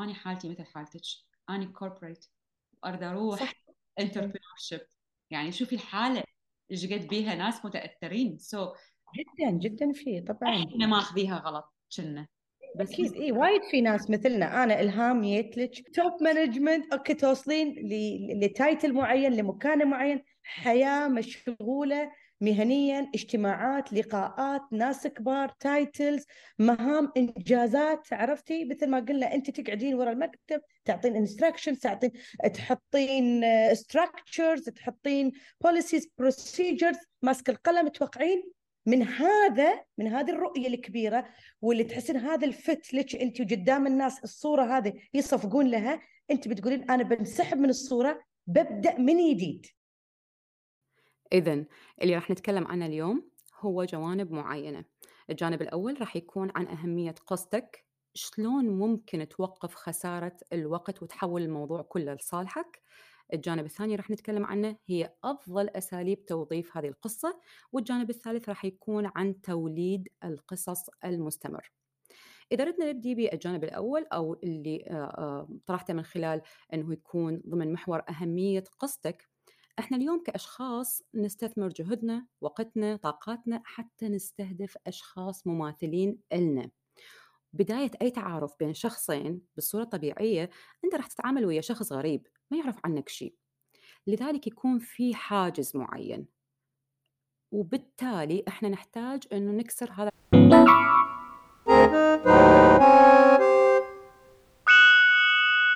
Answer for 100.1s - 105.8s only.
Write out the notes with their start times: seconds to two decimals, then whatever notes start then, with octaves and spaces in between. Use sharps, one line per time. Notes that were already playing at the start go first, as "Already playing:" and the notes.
100.33 G#2 D#3 F3 B3 C#4
100.50 B3 C#4 E4 E5 A5 B5
100.66 B5 C#6 D6 E6 F6
101.68 D2 C4 G#4 A#4 A#5
101.91 D#4
102.26 D#2 A2 F#3 D#4 B4 C5
102.79 C4 C#4 C#5 G#5
103.40 G4 C5
104.67 D#6 F#6 C#7 E7 F#7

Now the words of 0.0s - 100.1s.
اني حالتي مثل حالتك. اني corporate وأريد أروح entrepreneurship يعني شوفي الحالة إيش قد بيها ناس متأثرين. so, جدا جدا في طبعا. إحنا ماخذيها غلط كنا. بس أكيد اي وايد في ناس مثلنا. أنا إلهام جيت top management okay توصلين ل title معين لمكان معين. حياة مشغولة. مهنيا اجتماعات لقاءات ناس كبار titles مهام إنجازات عرفتي؟ مثل ما قلنا انت تقعدين ورا المكتب تعطين instructions تعطين تحطين structures تحطين policies procedures ماسك القلم توقعين من هذا من هذه الرؤية الكبيرة واللي تحسين هذا الفت لك انت وقدام الناس الصورة هذه يصفقون لها انت بتقولين أنا بنسحب من الصورة ببدأ من جديد إذا اللي راح نتكلم عنه اليوم هو جوانب معينة. الجانب الأول راح يكون عن أهمية قصدك شلون ممكن توقف خسارة الوقت وتحول الموضوع كله لصالحك. الجانب الثاني راح نتكلم عنه هي أفضل أساليب توظيف هذه القصة. والجانب الثالث راح يكون عن توليد القصص المستمر. إذا ردنا نبدي بالجانب الأول أو اللي آه، آه، طرحته من خلال أنه يكون ضمن محور أهمية قصتك إحنا اليوم كأشخاص نستثمر جهدنا وقتنا طاقاتنا حتى نستهدف أشخاص مماثلين إلنا. بداية أي تعارف بين شخصين بالصورة الطبيعية أنت راح تتعامل ويا شخص غريب ما يعرف عنك شيء لذلك يكون في حاجز معين. وبالتالي إحنا نحتاج إنه نكسر هذا